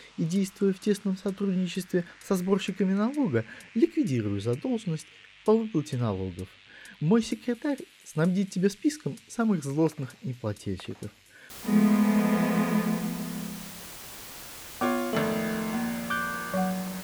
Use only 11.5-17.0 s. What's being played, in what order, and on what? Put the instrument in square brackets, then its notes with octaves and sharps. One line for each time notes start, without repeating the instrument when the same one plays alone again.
[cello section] F3 G#3 A3 B3
[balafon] B3 [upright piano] F4 C#5 D6
[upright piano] G#1 F2 F#7 [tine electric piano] A3
[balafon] A#3
[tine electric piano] D6 F#6 G6
[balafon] F#3 F#5